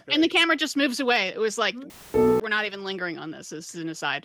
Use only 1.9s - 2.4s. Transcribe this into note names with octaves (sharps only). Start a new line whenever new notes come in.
B1 B2 A4